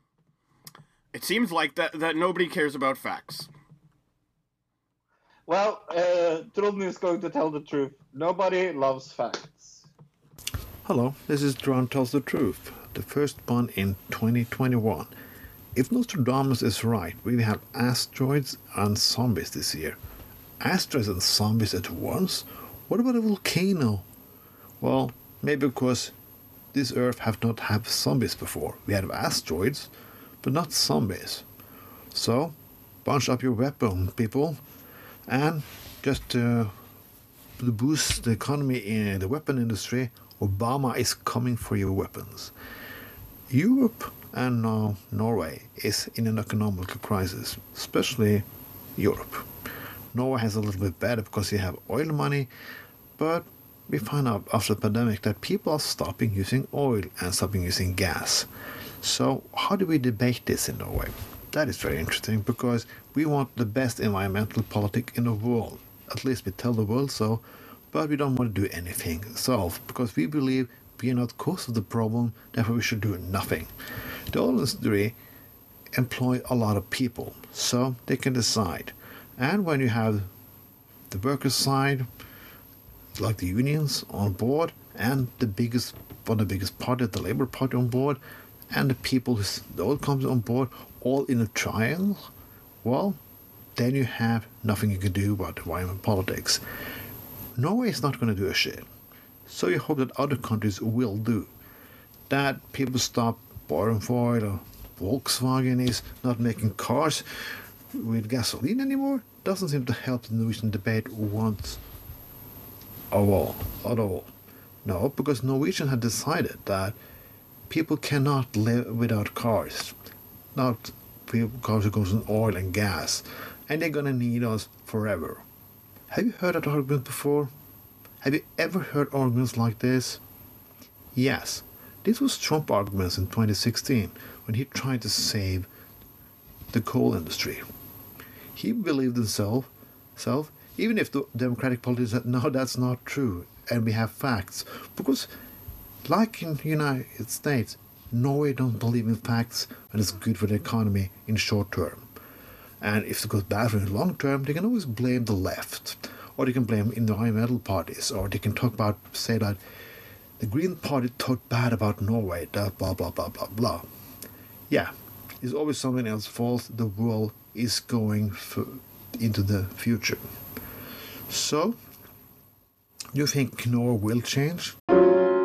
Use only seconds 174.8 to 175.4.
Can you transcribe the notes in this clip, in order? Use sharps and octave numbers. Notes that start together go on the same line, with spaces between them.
F#3 C#4 F4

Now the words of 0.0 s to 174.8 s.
It seems like that that nobody cares about facts. Well, uh, Trudny is going to tell the truth. Nobody loves facts. Hello, this is Dron Tells the Truth, the first one in 2021. If Nostradamus is right, we have asteroids and zombies this year. Asteroids and zombies at once? What about a volcano? Well, maybe because this Earth have not had zombies before. We have asteroids, but not zombies. So, bunch up your weapon, people, and just uh, to boost the economy in the weapon industry, Obama is coming for your weapons. Europe and now Norway is in an economic crisis, especially Europe. Norway has a little bit better because they have oil money, But we find out after the pandemic that people are stopping using oil and stopping using gas. So, how do we debate this in Norway? That is very interesting because we want the best environmental politic in the world. At least we tell the world so, but we don't want to do anything ourselves because we believe we are not cause of the problem, therefore we should do nothing. The oil industry employ a lot of people, so they can decide. And when you have the workers' side, like the unions on board, and the biggest one of the biggest party, the Labour Party on board, and the people, the oil companies on board, all in a triangle, well, then you have nothing you can do about environment politics. Norway is not going to do a shit. So you hope that other countries will do. That people stop borrowing for it, or Volkswagen is not making cars with gasoline anymore, doesn't seem to help the Norwegian debate once at all. At all. No, because Norwegian had decided that people cannot live without cars. Not cars that goes on oil and gas. And they're gonna need us forever. Have you heard that argument before? Have you ever heard arguments like this? Yes. This was Trump arguments in 2016 when he tried to save the coal industry. He believed himself, self, even if the Democratic Party said, no, that's not true, and we have facts. Because, like in the United States, Norway don't believe in facts and it's good for the economy in short term. And if it goes bad for the long term, they can always blame the left, or they can blame environmental parties, or they can talk about, say that the Green Party talked bad about Norway, that blah blah blah blah blah. Yeah, it's always someone else's fault. The world is going into the future. So, you think Norway will change?